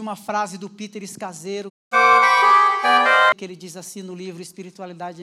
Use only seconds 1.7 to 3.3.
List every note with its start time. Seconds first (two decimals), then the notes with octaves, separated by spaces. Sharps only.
1.93 A#3 C5 F#5 D6
2.22 G5 B5 C#6 D6
2.42 G4 G#4
2.84 B3 D5 G5 G#5
3.05 C5 D#5 F5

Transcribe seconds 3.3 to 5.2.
que ele diz assim no livro Espiritualidade